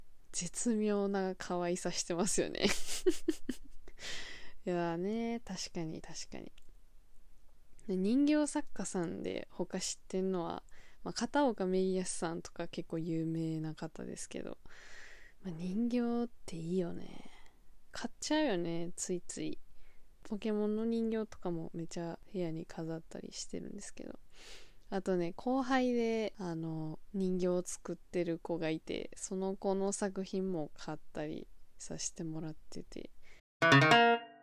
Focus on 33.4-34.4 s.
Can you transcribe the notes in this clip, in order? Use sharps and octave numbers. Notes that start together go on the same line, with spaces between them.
E3
C#3
D#3
A#3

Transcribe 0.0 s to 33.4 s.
絶妙な可愛さしてますよねいやーね、確かに確かに。人形作家さんで他知ってんのは、まあ、片岡メイヤスさんとか結構有名な方ですけど、まあ、人形っていいよね。買っちゃうよね、ついつい。ポケモンの人形とかもめちゃ部屋に飾ったりしてるんですけど。あとね、後輩で、あの、人形を作ってる子がいて、その子の作品も買ったりさせてもらってて、